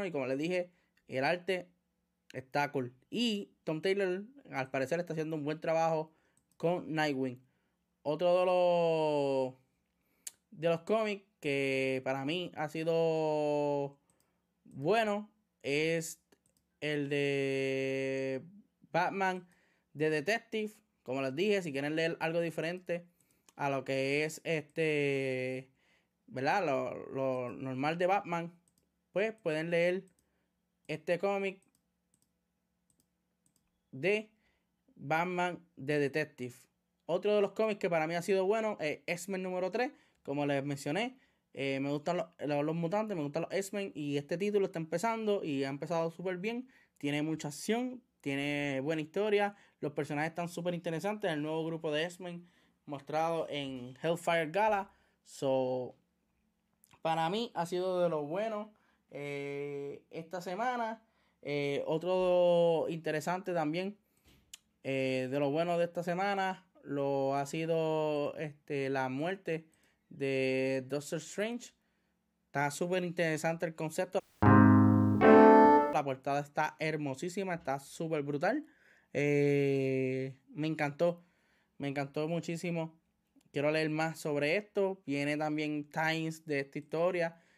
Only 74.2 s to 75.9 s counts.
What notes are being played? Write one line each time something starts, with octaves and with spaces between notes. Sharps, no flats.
G#2 C3
A3 C4 D4 F#4 A4